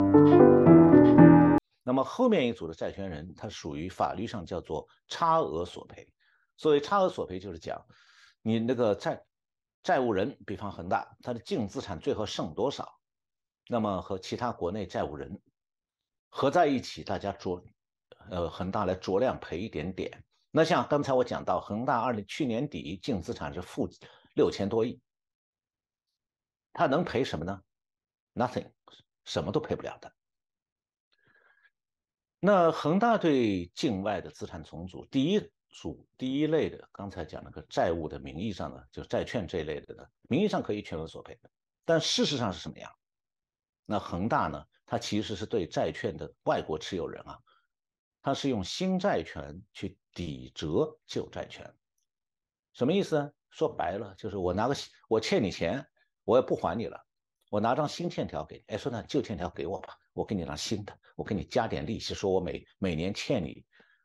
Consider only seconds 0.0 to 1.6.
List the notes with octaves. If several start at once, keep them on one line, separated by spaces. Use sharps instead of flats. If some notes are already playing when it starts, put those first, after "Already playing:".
Already playing: G2
D3 A4
F4
B3 G4
E2 E4
B2 D4
E2 D4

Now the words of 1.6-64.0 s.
那么后面一组的债权人，他属于法律上叫做差额索赔。所谓差额索赔，就是讲你那个债债务人，比方恒大，他的净资产最后剩多少，那么和其他国内债务人合在一起，大家酌呃恒大来酌量赔一点点。那像刚才我讲到，恒大二零去年底净资产是负六千多亿，他能赔什么呢？Nothing，什么都赔不了的。那恒大对境外的资产重组，第一属第一类的，刚才讲那个债务的名义上的，就是债券这一类的呢，名义上可以全额索赔的，但事实上是什么样？那恒大呢，它其实是对债券的外国持有人啊，它是用新债权去抵折旧债权，什么意思呢？说白了就是我拿个我欠你钱，我也不还你了。我拿张新欠条给你，哎，说那旧欠条给我吧，我给你张新的，我给你加点利息，说我每每年欠你